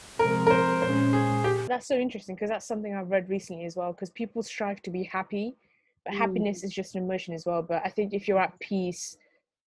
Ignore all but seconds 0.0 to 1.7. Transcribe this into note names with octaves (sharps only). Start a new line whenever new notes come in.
C3 F3 G#3 C4 A#4
A#4
C5
A#2 G#3 C#4 C5
G#4
G4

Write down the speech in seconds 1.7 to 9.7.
That's so interesting because that's something I've read recently as well. Because people strive to be happy, but Mm. happiness is just an emotion as well. But I think if you're at peace,